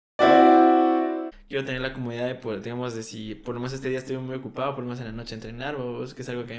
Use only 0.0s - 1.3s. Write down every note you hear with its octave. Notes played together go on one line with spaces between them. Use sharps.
C4 E4 F#4 D5